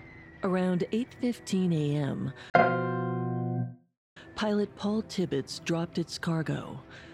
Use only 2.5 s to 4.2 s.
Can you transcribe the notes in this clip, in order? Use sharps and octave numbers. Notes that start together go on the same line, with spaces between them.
B2 F3 C5 F5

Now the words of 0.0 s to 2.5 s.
Around 8:15 a.m.,